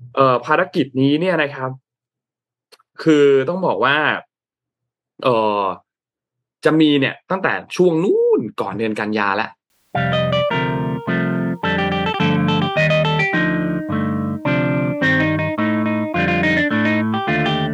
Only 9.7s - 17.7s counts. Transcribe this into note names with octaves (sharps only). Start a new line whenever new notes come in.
F2 C3 G3 F5
D#5
D5
D2 C3 F3 A3 A#4
C2 C3 F3 A3
F2 D3 G3 A4
G4
G4
A4
G4
G2 D3 F3 A3 A4
A4
G4
D#2 D#3 G3 D#5
D#5
A4
G4
D2 D3 F3 A3 D#4
G2 D3 A3
D2 C3 F3 D4
G2 D#3 G3 C4
D#4
D#4
A2 A3 D#4
D#4
F2 D3 G3 F4
F4
D#4
D4
A2 A3 D4
D#4
G4
D#2 D3 A3 F4
G4